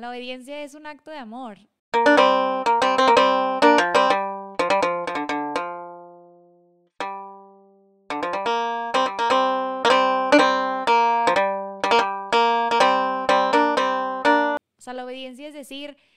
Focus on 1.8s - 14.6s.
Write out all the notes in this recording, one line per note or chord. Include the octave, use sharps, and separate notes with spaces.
A#3
D4
G3 C4
A#3
G3 C4
C4
A#3
G3 C4
A#3 D4
F3
G3 C4
G3
F3
G3
F3
F3
D3
D3
F3
G3
D3
F3
G3
A#3
G3 C4
G3
A#3
G3 C4
A#3
G3 C4
D4
G3 C4
A#3
F3
G3
G3
A#3
G3
A#3
A#3
G3 C4
G3 C4
A#3 D4
G3 C4
A#3 D4